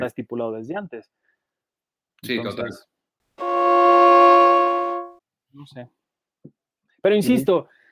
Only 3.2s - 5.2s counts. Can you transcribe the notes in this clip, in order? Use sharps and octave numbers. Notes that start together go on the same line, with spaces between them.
F4 C#5